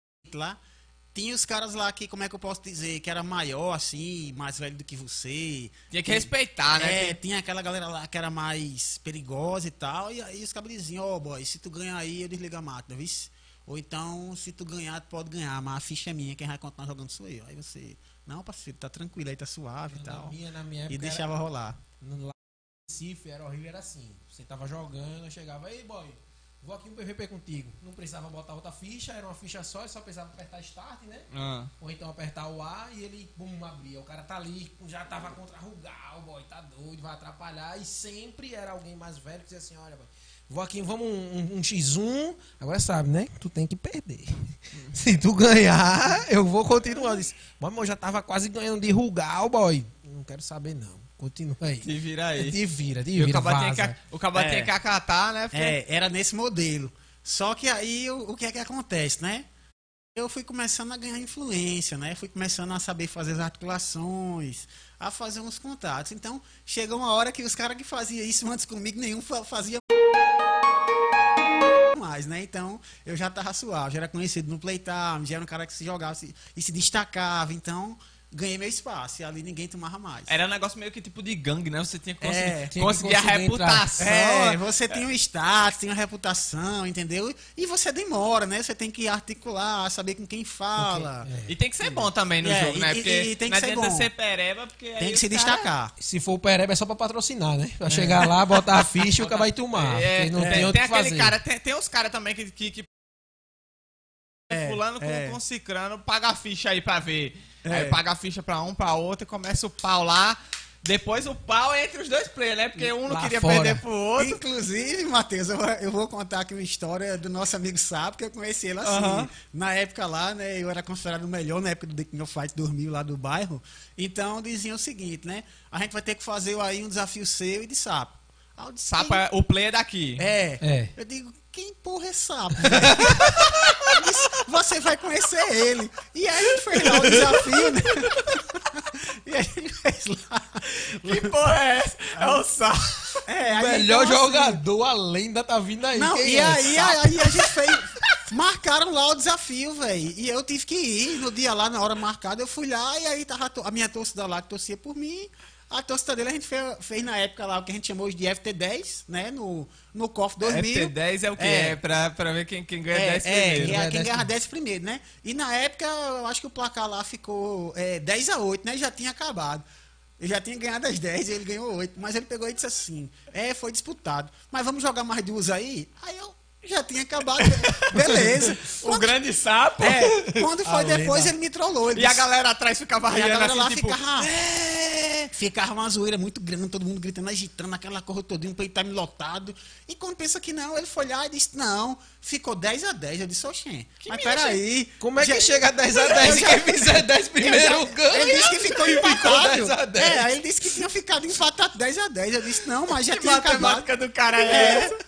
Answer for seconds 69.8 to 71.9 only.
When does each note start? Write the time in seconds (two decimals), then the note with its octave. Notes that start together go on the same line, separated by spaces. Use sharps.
69.90 A#4
70.14 G#5
70.39 D#5
70.63 C#6
70.88 A#4
71.12 G#5
71.37 D#4
71.61 C#5